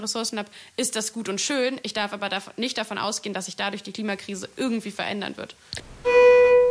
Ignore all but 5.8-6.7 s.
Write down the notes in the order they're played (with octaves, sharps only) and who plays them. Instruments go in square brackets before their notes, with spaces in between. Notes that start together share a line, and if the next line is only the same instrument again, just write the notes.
[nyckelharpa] B4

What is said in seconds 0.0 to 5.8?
Ressourcen habe, ist das gut und schön. Ich darf aber nicht davon ausgehen, dass sich dadurch die Klimakrise irgendwie verändern wird.